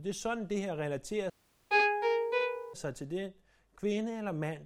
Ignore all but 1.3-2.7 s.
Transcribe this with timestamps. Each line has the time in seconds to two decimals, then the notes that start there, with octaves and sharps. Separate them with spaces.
1.71 G#4
2.02 A#4
2.32 B4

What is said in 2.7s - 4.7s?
sig til det kvinde eller mand,